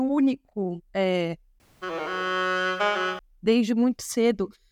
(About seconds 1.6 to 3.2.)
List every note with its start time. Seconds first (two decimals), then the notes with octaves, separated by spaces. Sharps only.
1.82 F#3
1.90 E3
1.99 D#3
2.07 F#3
2.80 G#3
2.96 F#3